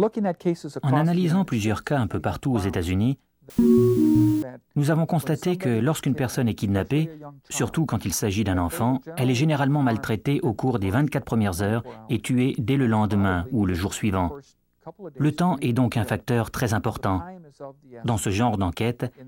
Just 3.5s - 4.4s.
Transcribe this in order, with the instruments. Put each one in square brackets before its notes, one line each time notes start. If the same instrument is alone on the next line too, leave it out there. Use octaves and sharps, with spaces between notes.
[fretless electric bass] A#3 [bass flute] F#4
[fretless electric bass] A#2
[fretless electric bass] A#3 [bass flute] D#4
[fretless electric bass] A#2